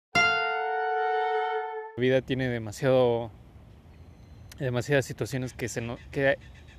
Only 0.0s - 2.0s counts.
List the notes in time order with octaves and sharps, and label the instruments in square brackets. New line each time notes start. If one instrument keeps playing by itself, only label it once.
[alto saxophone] A4 [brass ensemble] A#4 F#5 [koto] F5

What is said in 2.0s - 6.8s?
vida tiene demasiado demasiadas situaciones que se, que,